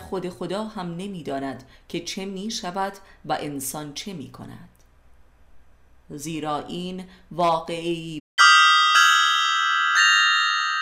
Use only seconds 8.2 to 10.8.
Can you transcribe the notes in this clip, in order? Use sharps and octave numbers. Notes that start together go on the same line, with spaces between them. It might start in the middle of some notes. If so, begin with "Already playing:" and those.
D6 D#6 F6 G6 B6 G7
E6 F6 G6 G#6 E7 F#7
G6 A6 A#6 F7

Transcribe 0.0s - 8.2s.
خود خدا هم نمی‌داند که چه می شود و انسان چه می کند زیرا این واقعی